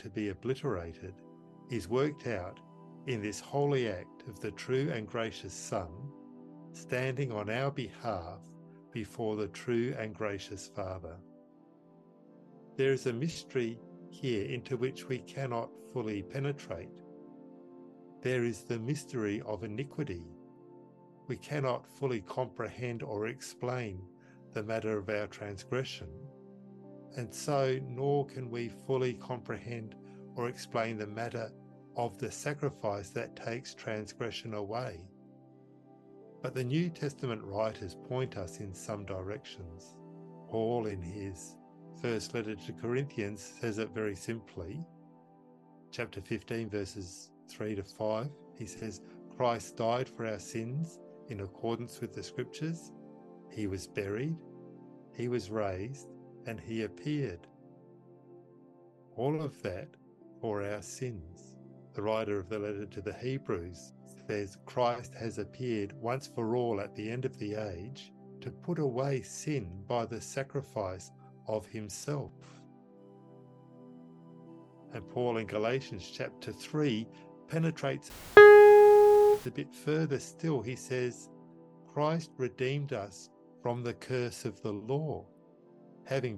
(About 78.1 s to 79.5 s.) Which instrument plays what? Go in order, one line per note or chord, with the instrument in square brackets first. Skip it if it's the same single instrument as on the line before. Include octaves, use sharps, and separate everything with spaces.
[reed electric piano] G#4 G#5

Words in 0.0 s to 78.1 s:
to be obliterated is worked out in this holy act of the true and gracious Son, standing on our behalf before the true and gracious Father. There is a mystery here into which we cannot fully penetrate. There is the mystery of iniquity we cannot fully comprehend or explain the matter of our transgression, and so nor can we fully comprehend or explain the matter of the sacrifice that takes transgression away. But the New Testament writers point us in some directions. Paul, in his first letter to Corinthians, says it very simply. Chapter 15, verses 3 to 5, he says, Christ died for our sins in accordance with the scriptures. He was buried, he was raised, and he appeared. All of that for our sins. The writer of the letter to the Hebrews says Christ has appeared once for all at the end of the age to put away sin by the sacrifice of himself. And Paul in Galatians chapter 3 penetrates